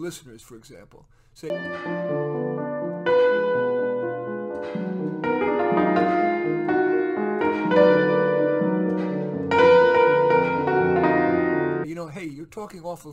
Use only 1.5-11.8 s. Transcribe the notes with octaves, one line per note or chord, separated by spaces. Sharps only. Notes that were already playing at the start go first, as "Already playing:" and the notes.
Already playing: F3 D5
D4
F3
D3
B3
D4
F3
F4 B4
G#3
B2
D4
F4
G#3
D4
F#3
D#3
B3 A#4
G#4
D4
F4
F#3
D#4
F4 A#4
G#3
D#3
D#4 F#4
A#4
G#3
D#4 A#4
F#3
B4
D5
D3
A#3
D#4
F#3
A#3
D3
F#2
A#4
F3 B4
A#3
A#4
D3
F2 A#4
D3
F#4
F2
F4
F3 D#4
F2
D3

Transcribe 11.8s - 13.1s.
you know, hey, you're talking awful